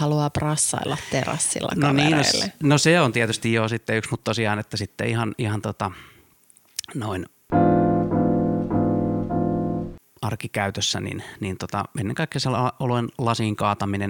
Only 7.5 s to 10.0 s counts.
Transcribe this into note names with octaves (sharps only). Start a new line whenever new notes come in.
G#2 E3 B3 D4 F4
G#2 E3 B3 D4 F4
G#2 E3 B3 D4 F4
G#2 E3 B3 D4 F4